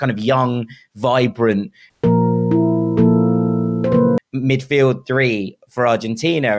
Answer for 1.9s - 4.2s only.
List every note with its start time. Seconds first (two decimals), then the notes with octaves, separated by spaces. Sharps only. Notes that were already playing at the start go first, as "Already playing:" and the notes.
2.04 A#2 F3 A#3 A#4
2.51 E4
2.97 A#2 F3 A#3 A4
3.84 C5
3.92 C#3 F#3 A#3 B4